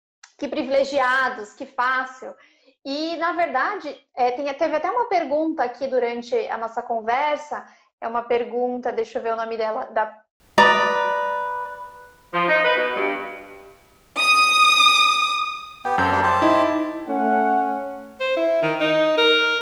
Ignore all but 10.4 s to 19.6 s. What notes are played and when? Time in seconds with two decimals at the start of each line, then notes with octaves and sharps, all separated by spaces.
10.58 B4 D5 A#5 D#6
12.34 F3
12.48 D#4
12.65 B4
12.76 B2
12.96 G2
14.19 D#6
15.85 B3 G4 G5
15.98 F#2 C4 A4 G6
16.12 G3 A#3 D4
16.23 G4 C5 A5
16.42 D#4 E4
17.08 A3 C#4 F#5
18.20 C5
18.36 E4
18.62 D#3
18.81 D#4
19.18 A#4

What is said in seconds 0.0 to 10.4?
que privilegiados, que fácil. E, na verdade, é, tem, teve até uma pergunta aqui durante a nossa conversa. É uma pergunta, deixa eu ver o nome dela, da